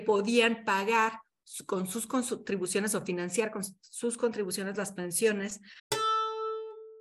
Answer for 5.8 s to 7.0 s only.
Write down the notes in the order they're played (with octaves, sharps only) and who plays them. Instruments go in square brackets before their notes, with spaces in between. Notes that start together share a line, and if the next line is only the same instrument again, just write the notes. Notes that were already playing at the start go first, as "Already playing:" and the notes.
[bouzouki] A4